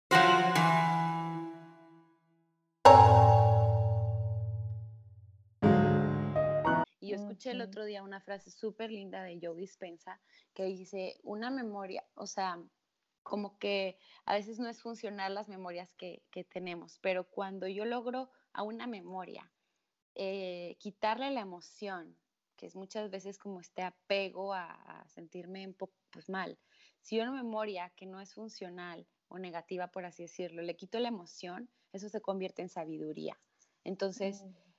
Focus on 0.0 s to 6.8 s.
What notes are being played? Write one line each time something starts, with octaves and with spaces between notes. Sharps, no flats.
F3 F#3 F#4 C5
E3
F#2 A2 C4 C#5 D5 G5 G#5 A#5
D2 G#2 F#3 G#3 F5
D#5
E3 B3 E4 A#5 C#6 F#6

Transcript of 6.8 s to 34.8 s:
Y yo escuché el otro día una frase súper linda de Joe Dispensa que dice, una memoria, o sea, como que a veces no es funcional las memorias que, tenemos, pero cuando yo logro a una memoria eh, quitarle la emoción, que es muchas veces como este apego a, sentirme un poco pues, mal, si yo una memoria que no es funcional o negativa, por así decirlo, le quito la emoción, eso se convierte en sabiduría. Entonces, mm.